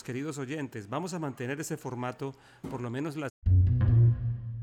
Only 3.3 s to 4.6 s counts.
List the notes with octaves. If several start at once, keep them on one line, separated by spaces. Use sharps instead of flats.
F#2
B2
G#2
A#2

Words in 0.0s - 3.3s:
queridos oyentes. Vamos a mantener ese formato por lo menos la